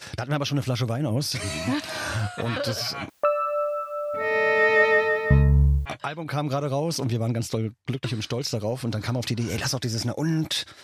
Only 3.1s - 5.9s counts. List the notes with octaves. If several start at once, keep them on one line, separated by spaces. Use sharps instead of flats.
D5 E6
A4 D#5
C#2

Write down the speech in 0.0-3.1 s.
Da hatten wir aber schon eine Flasche Wein aus. und das